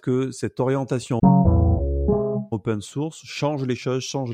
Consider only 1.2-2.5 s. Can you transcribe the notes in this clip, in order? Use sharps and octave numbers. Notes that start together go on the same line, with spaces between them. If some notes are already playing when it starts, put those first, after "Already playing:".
C#3 F#3
B1 E2 A2
C#2
C3 G#3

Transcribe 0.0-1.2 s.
que cette orientation